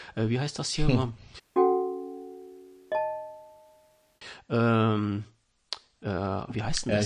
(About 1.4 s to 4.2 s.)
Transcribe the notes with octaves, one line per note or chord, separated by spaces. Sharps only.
C#4 F#4 A4 F#5 G5
D#5 A5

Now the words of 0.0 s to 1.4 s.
äh, wie heißt das hier? Hm.